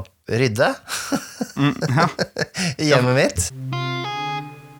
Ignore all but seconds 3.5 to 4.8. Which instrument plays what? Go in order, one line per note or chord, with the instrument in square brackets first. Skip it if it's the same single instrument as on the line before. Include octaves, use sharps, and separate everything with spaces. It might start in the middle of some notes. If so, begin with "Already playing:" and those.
Already playing: [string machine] C3
[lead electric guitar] F4
[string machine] D3 [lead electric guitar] G#4